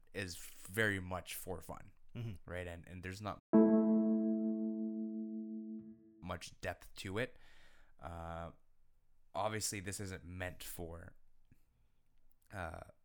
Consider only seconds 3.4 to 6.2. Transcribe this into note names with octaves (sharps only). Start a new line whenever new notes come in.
A3 E4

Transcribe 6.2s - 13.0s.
much depth to it. Uh, obviously, this isn't meant for uh